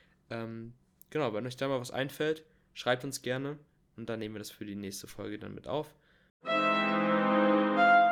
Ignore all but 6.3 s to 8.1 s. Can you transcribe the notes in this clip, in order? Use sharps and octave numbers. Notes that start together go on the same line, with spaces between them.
E3 G#3 C4 D#4 E5
F5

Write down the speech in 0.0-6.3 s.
Ähm, genau, wenn euch da mal was einfällt, schreibt uns gerne und dann nehmen wir das für die nächste Folge dann mit auf.